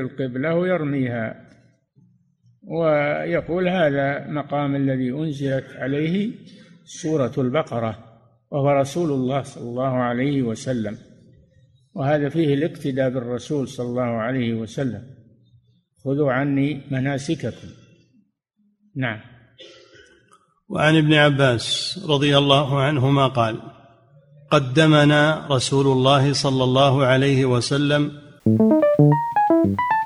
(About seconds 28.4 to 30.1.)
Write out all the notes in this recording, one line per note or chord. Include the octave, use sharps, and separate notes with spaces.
A2
A3
D#4
D5
D3
A#5
G#5
E4
G2
B5
A5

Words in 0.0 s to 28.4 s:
القبلة ويرميها. ويقول هذا مقام الذي أنزلت عليه سورة البقرة. وهو رسول الله صلى الله عليه وسلم. وهذا فيه الاقتداء بالرسول صلى الله عليه وسلم. خذوا عني مناسككم. نعم. وعن ابن عباس رضي الله عنهما قال قدمنا رسول الله صلى الله عليه وسلم